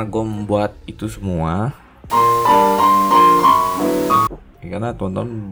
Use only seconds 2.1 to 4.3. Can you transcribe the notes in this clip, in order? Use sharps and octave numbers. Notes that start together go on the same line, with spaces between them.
A#2 A#5 C6
G3 A#3 D4 A5 B5
G2 A#5 C6
D3 F3 A#3 A#5 C6
C6
F#2 B5 C#6
D3 F#3 B3 E4
A2 C#6 D#6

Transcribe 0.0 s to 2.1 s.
gue membuat itu semua